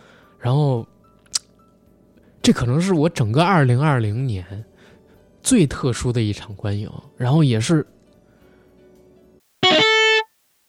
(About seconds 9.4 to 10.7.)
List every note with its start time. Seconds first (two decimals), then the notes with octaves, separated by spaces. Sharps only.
9.64 F#4
9.71 D#4
9.78 A4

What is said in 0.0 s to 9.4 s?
然后，这可能是我整个二零二零年最特殊的一场观影，然后也是